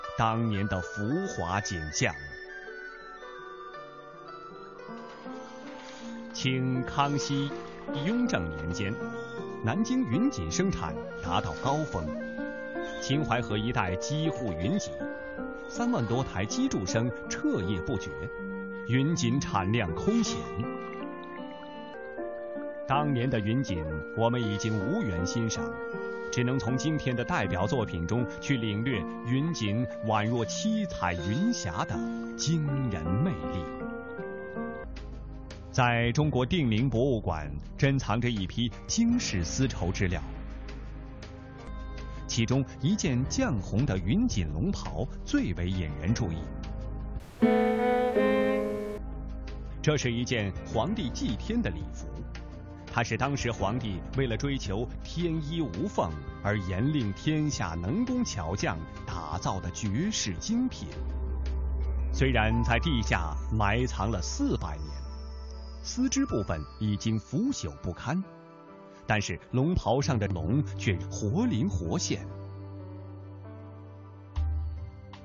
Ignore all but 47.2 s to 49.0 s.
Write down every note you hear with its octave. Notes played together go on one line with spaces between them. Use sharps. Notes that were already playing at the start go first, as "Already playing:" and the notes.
A3 B3
B3
G#3 C4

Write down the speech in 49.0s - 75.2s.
这是一件皇帝祭天的礼服，它是当时皇帝为了追求天衣无缝而严令天下能工巧匠打造的绝世精品。虽然在地下埋藏了四百年。丝织部分已经腐朽不堪，但是龙袍上的龙却活灵活现。